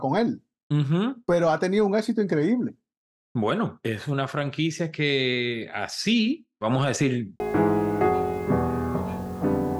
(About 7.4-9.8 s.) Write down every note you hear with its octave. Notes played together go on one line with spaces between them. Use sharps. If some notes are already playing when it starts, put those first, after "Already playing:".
Already playing: A1 F#4 G#4
G#2 E3 G#3
F1 F#4 G#4
E2 B2 G3
F#1
F2 D3 G3 B3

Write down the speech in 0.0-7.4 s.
con él pero ha tenido un éxito increíble. Bueno, es una franquicia que así, vamos a decir